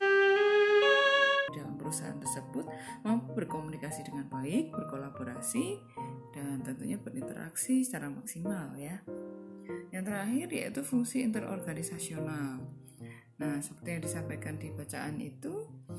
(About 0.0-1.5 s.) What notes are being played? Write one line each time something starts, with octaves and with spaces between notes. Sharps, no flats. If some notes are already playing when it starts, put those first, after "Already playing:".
Already playing: G4
G#4
C#5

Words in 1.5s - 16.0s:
dalam perusahaan tersebut mampu berkomunikasi dengan baik berkolaborasi dan tentunya berinteraksi secara maksimal ya yang terakhir yaitu fungsi interorganisasional. Nah, seperti yang disampaikan di bacaan itu,